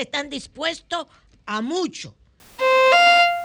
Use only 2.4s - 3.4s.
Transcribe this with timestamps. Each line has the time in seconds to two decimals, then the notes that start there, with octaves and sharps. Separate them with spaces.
2.60 C5
2.92 F5